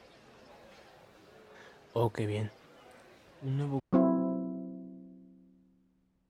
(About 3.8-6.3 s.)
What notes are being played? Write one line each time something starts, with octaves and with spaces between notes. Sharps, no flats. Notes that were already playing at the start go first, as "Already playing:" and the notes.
F#3 C4 E4